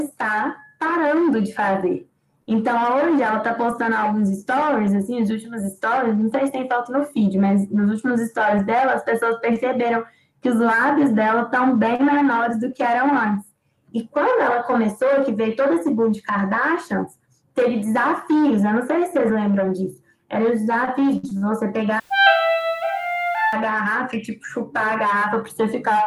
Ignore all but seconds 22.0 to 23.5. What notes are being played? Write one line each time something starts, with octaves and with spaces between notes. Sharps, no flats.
G5
E5
G5
F5
A5